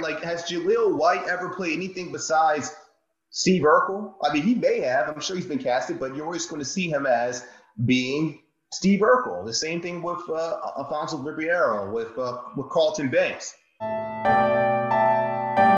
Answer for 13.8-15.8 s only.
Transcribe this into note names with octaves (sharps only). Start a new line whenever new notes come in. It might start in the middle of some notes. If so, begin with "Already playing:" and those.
Already playing: A2 E5 A5
B2 A3 D5 G5
E5 A5
A2 G3 D5 G5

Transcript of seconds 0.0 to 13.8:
Like, has Jaleel White ever played anything besides Steve Urkel? I mean, he may have. I'm sure he's been casted, but you're always going to see him as being Steve Urkel. The same thing with uh, Alfonso Ribeiro, with uh, with Carlton Banks.